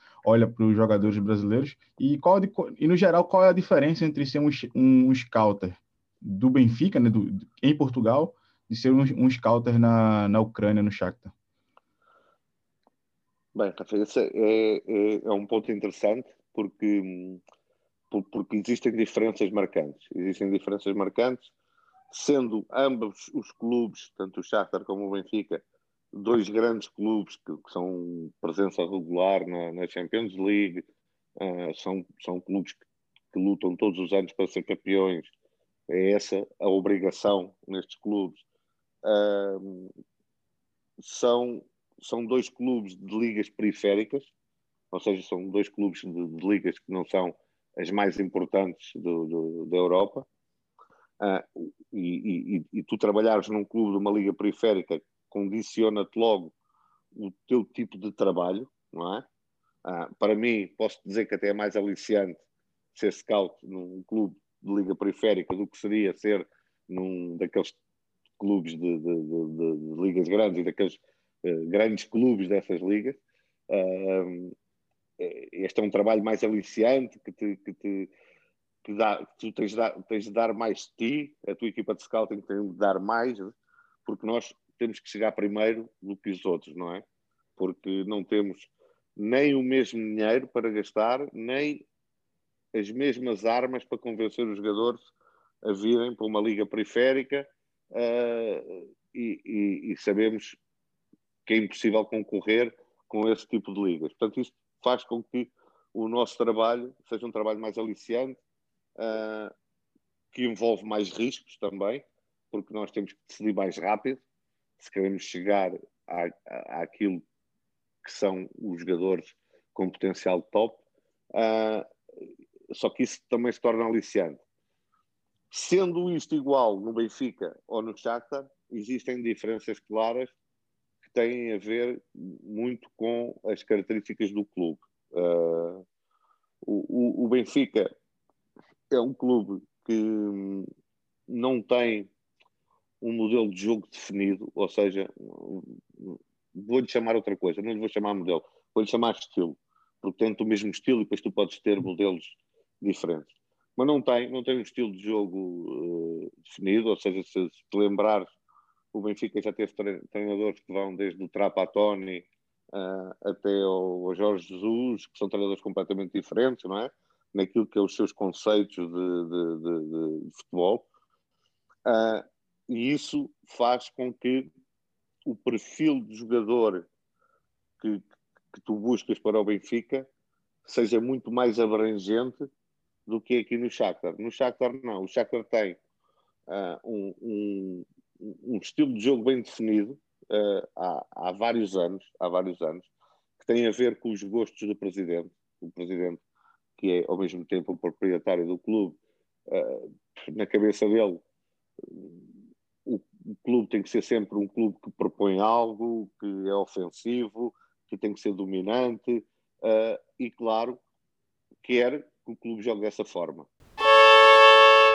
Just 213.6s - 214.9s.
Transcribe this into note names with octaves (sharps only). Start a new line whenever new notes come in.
A4 C#5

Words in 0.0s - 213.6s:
olha para os jogadores brasileiros? E, qual, e, no geral, qual é a diferença entre ser um, um scouter do Benfica, né, do, em Portugal, e ser um, um scouter na, na Ucrânia, no Shakhtar? Bem, esse é, é, é um ponto interessante, porque, porque existem diferenças marcantes. Existem diferenças marcantes, sendo ambos os clubes, tanto o Shakhtar como o Benfica, dois grandes clubes que, que são presença regular na, na Champions League, uh, são, são clubes que, que, lutam todos os anos para ser campeões. É essa a obrigação nestes clubes. Uh, são, são dois clubes de ligas periféricas, ou seja, são dois clubes de, de ligas que não são as mais importantes do, do, da Europa. Uh, e, e, e, tu trabalhares num clube de uma liga periférica condiciona-te logo o teu tipo de trabalho, não é? Ah, para mim, posso dizer que até é mais aliciante ser scout num clube de liga periférica do que seria ser num daqueles clubes de, de, de, de ligas grandes e daqueles uh, grandes clubes dessas ligas. Uh, este é um trabalho mais aliciante que te, que te que dá, que tu tens de, dar, tens de dar mais de ti, a tua equipa de scouting tem de dar mais, porque nós temos que chegar primeiro do que os outros, não é? Porque não temos nem o mesmo dinheiro para gastar, nem as mesmas armas para convencer os jogadores a virem para uma liga periférica uh, e, e, e, sabemos que é impossível concorrer com esse tipo de ligas. Portanto, isto faz com que o nosso trabalho seja um trabalho mais aliciante, uh, que envolve mais riscos também, porque nós temos que decidir mais rápido se queremos chegar à, à, àquilo que são os jogadores com potencial top, uh, só que isso também se torna aliciante. Sendo isto igual no Benfica ou no Shakhtar, existem diferenças claras que têm a ver muito com as características do clube. Uh, o, o, Benfica é um clube que não tem um modelo de jogo definido, ou seja, vou-lhe chamar outra coisa, não lhe vou chamar modelo, vou-lhe chamar estilo, porque tem o mesmo estilo e depois tu podes ter modelos diferentes. Mas não tem, não tem um estilo de jogo uh, definido, ou seja, se, se te lembrares, o Benfica já teve treinadores que vão desde o Trapatoni uh, até ao, Jorge Jesus, que são treinadores completamente diferentes, não é? Naquilo que é os seus conceitos de, de, de, de futebol. Uh, e isso faz com que o perfil de jogador que, que tu buscas para o Benfica seja muito mais abrangente do que aqui no Shakhtar. No Shakhtar não, o Shakhtar tem uh, um, um, um, estilo de jogo bem definido uh, há, há, vários anos, há vários anos, que tem a ver com os gostos do presidente, o presidente que é ao mesmo tempo o proprietário do clube, uh, na cabeça dele o clube tem que ser sempre um clube que propõe algo, que é ofensivo, que tem que ser dominante uh, e, claro, quer que o clube jogue dessa forma.